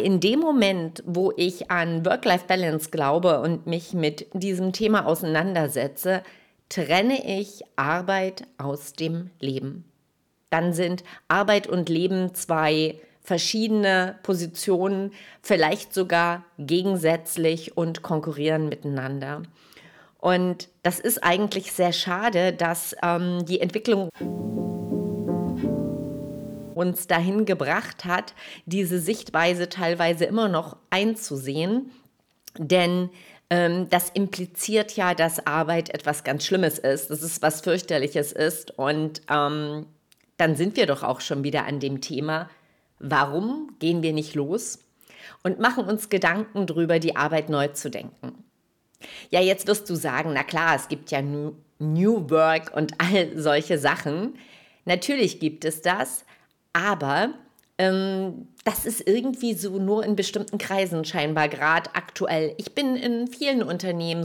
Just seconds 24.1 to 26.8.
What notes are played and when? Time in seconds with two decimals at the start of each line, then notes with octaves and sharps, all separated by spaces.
24.20 F3 G#3
24.38 A2
24.56 F3 G#3
24.74 A2
24.91 F3 G#3
25.09 A2
25.27 F3 G#3
25.45 E2
25.62 C3 E3 A3 D4